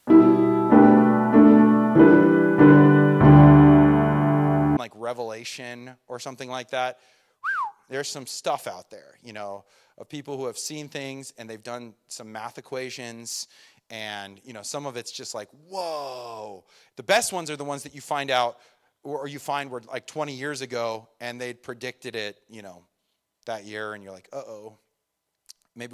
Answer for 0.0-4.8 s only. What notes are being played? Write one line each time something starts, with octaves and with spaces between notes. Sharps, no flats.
B2 G3 E4
B2 A3 D4 G4 B4
B2 A3 D4 A4
E3 G3 D4 B4
D3 G3 D4 B4
D2 D3 G3 D4 G4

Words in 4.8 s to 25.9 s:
like Revelation or something like that. there's some stuff out there. You know, of people who have seen things and they've done some math equations and you know some of it's just like whoa the best ones are the ones that you find out or you find were like 20 years ago and they'd predicted it, you know, that year, and you're like, uh oh, maybe